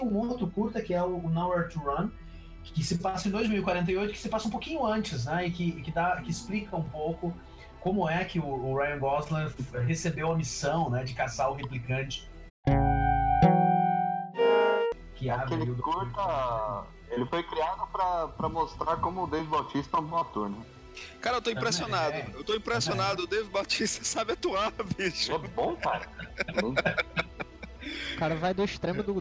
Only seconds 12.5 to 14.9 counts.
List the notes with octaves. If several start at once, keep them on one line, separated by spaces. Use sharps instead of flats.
A1 C#3 F#5 G5
E3 F#3
C3 G#3 A#3 A#4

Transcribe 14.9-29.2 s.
que abre Aquele curta, ele foi criado pra, pra mostrar como o Dave Bautista é um bom ator, né? Cara, eu tô impressionado. É. Eu tô impressionado. O Dave Bautista sabe atuar, bicho. É bom, cara. O cara vai do extremo do